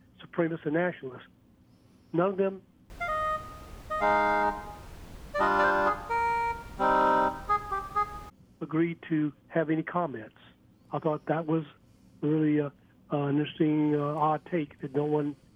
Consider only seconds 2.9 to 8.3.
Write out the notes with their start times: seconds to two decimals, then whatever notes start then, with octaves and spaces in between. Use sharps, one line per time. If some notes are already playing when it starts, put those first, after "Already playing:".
3.01 F5
3.08 D#5
3.90 D#5
4.01 G#3 D#4 F5
5.34 D5
5.39 G3 D4 F4 D#5
5.59 D5
5.63 C5
5.86 G#4
6.10 A#4
6.79 G3 C4 D#4
7.49 G#4
7.71 G4
7.95 G#4